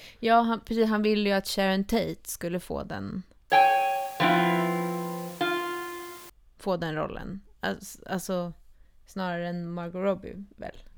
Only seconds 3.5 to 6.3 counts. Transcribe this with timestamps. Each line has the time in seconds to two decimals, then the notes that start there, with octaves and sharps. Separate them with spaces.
3.52 C#5 G5 G#5
4.20 F3 B3 C4 E4 F4
5.41 F4